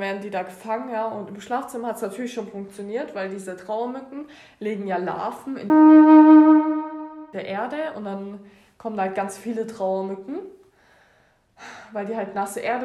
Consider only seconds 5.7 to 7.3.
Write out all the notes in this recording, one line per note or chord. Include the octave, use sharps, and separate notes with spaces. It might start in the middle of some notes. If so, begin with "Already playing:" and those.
Already playing: D#4